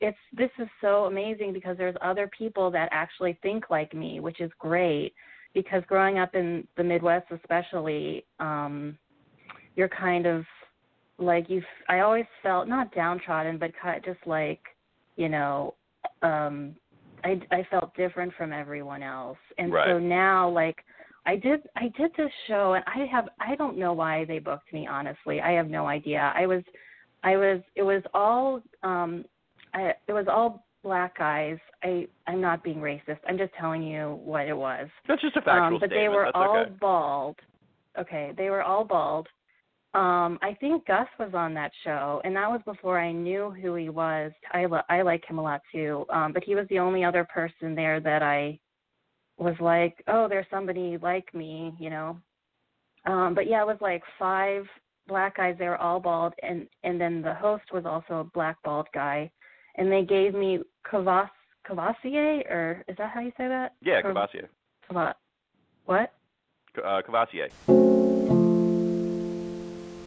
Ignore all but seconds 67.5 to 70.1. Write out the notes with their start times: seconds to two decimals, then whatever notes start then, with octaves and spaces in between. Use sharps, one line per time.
67.68 F#3 A3 C4 C#4 F#4 C5
68.28 F3 A3